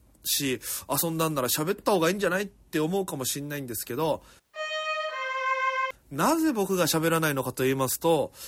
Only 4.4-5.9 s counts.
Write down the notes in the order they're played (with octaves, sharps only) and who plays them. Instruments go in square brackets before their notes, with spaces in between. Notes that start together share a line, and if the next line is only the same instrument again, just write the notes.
[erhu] D#5
C5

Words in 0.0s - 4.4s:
し、遊んだんなら喋った方がいいんじゃないって思うかもしんないんですけど、